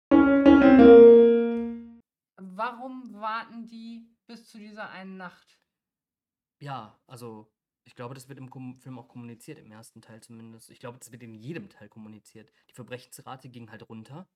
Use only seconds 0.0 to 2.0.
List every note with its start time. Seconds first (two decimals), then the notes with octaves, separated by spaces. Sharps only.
0.11 C#4
0.46 C#4
0.62 C4
0.79 A#3